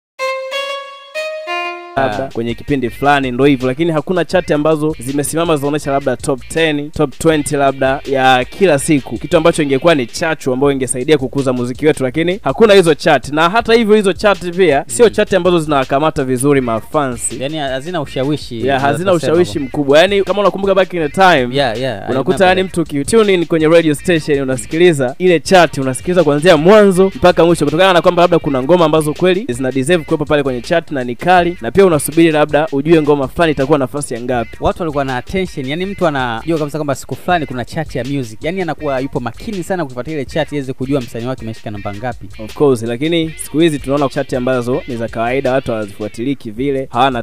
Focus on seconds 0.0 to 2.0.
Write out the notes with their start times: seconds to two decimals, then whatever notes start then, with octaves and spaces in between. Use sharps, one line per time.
0.19 C5
0.51 C#5
1.15 D#5
1.47 F4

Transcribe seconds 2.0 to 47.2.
labda kwenye kipindi fulani ndo hivyo lakini hakuna chati ambazo zimesimama zinaonyesha labda top 10 top 20 labda ya kila siku. Kitu ambacho ingekuwa ni chachu ambayo ingesaidia kukuza muziki wetu lakini hakuna hizo chati na hata hivyo hizo chati pia sio chati ambazo zinawakamata vizuri mafansi yani hazina ushawishi yeah, hazina ushawishi mkubwa. Yani kama unakumbuka back in the time yeah, yeah, unakuta yani mtu ukitune in kwenye radio station unasikiliza ile chat unasikiliza kuanzia mwanzo mpaka mwisho kutokana na kwamba labda kuna ngoma ambazo kweli zina deserve kuwepo pale kwenye chat na ni kali na pia unasubiri labda ujue ngoma fulani itakuwa nafasi ya ngapi. Watu walikuwa na attention yani mtu anajua kabisa kwamba siku fulani kuna chat ya music. Yani anakuwa yupo makini sana kufuatia ile chat iweze kujua msanii wake ameshika namba ngapi. Of course lakini siku hizi tunaona chati ambazo ni za kawaida watu hawazifuatilii kivile hawana